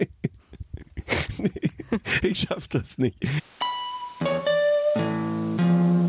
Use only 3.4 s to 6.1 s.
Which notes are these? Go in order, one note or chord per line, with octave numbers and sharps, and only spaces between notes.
B5
E2 C#5
D5
A2 E3
E2 F3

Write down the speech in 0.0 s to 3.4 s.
nee, ich schaff das nicht.